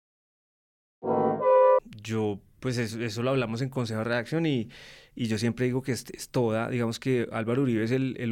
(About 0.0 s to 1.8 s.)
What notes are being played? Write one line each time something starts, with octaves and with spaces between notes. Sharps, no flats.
A1 D#3 A3 A#3 F#4 B4
G#4 B4 C5 D5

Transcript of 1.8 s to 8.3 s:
Yo pues eso, lo hablamos en Consejo de Redacción y, y yo siempre digo que es, es, toda, digamos que Álvaro Uribe es el, el,